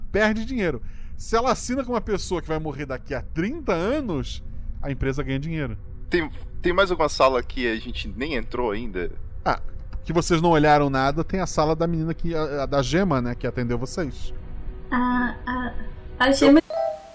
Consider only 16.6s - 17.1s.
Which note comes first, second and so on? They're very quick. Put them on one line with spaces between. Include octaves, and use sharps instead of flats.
D#5 E5 G5